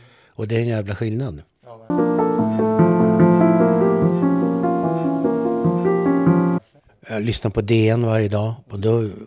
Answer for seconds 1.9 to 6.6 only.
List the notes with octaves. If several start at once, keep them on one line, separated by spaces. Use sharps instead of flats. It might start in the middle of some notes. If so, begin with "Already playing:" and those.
Already playing: F3 D4
A#3
A4
A2
A3
F3
A2
F3
E4
A#3
G4
F3
C#4
A#3
F4
E3
C#4
A#3
F4
F3
G4
C#4
F3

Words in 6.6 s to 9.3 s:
Jag lyssnar på DN varje dag och då